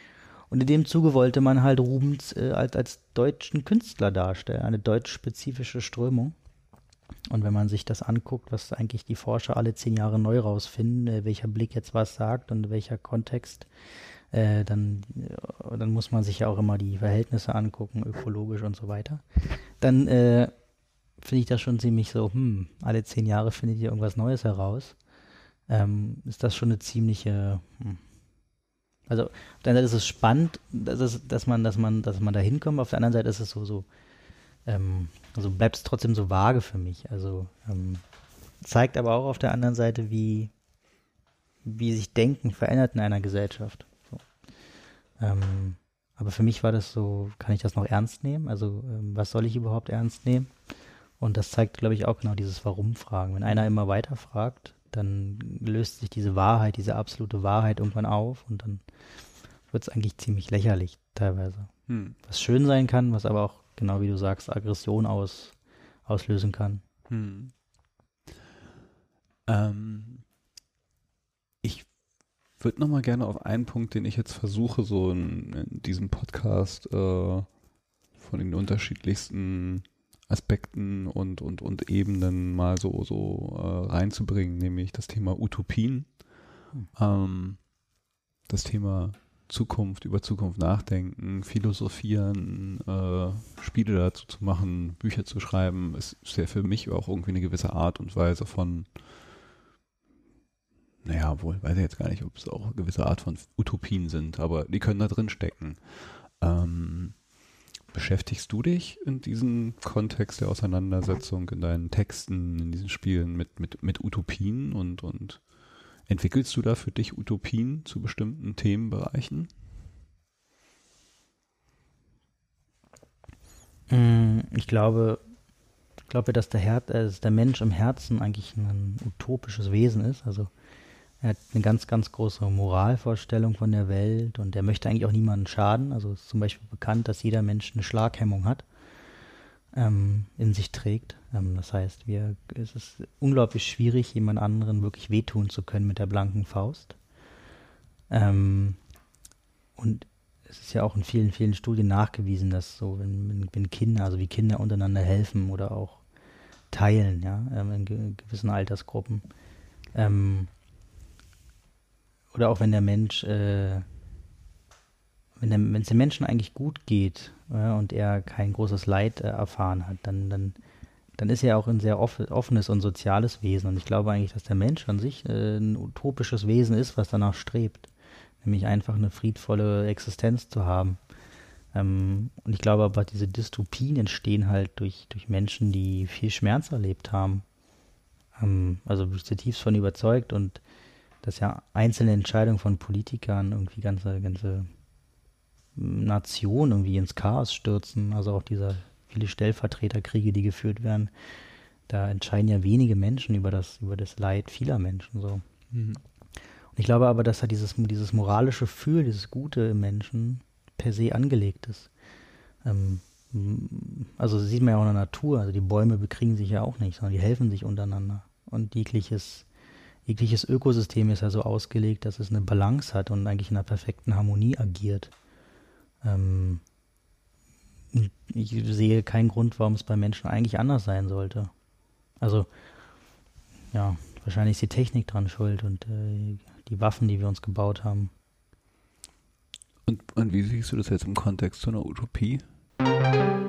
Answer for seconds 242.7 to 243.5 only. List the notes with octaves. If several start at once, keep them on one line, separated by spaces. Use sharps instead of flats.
C3
A#4 A#5
C3 G5
G#4 G#5
G3